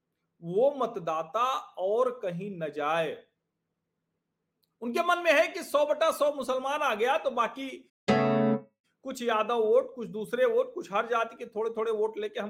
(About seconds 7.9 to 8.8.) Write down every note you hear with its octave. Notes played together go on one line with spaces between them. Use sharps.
C#3 A3 B3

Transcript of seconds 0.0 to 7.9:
वो मतदाता और कहीं न जाए। उनके मन में है कि सौ बटा सौ मुसलमान आ गया तो बाकी